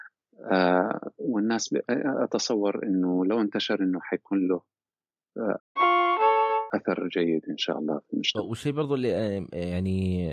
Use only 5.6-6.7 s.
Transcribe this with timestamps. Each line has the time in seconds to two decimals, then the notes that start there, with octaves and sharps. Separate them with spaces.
5.77 F4 C#6
6.19 A4 C#5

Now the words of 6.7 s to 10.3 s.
أثر جيد إن شاء الله في المجتمع. والشيء برضو اللي يعني